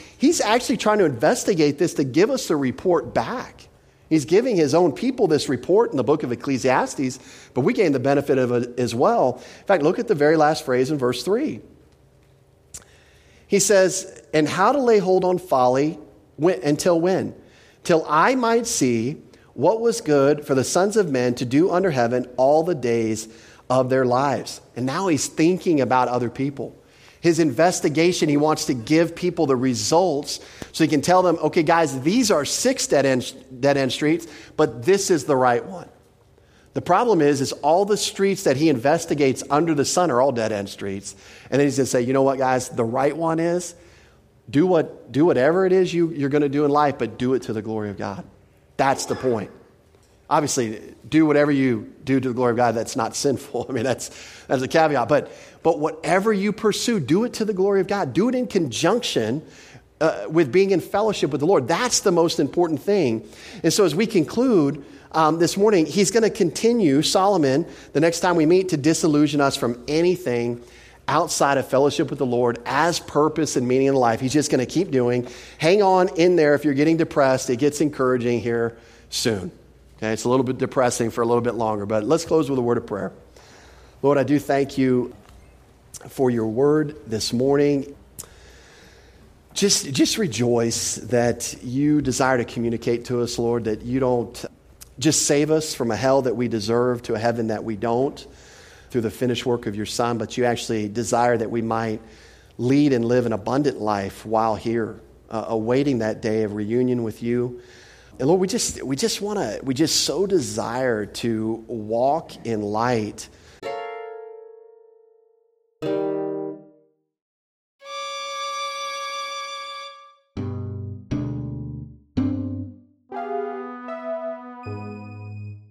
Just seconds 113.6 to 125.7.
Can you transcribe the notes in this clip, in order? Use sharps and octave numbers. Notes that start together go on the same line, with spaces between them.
A4 A#4 C#5 F5
D#3 G3
C#5 D6
G2 B2
D2 B2 G#3 D4
G2 B3 C4 D4
B3 G4 G#4 F5
E5
G#2 D#7